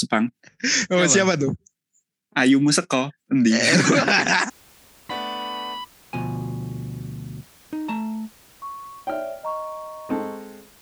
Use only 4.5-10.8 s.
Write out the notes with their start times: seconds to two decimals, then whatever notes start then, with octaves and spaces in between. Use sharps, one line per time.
5.10 A3 B3 D4 B5
6.13 D2 B2 F3 G#5
7.73 D#4
7.88 A3 A5 A#5
8.62 C#6
9.07 C#5 D5 E5 G5 F6
9.43 D#5 A#5 C#6
10.09 G#3 C4 A4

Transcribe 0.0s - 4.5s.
Jepang. Oh, siapa tuh? Ayu Museko endi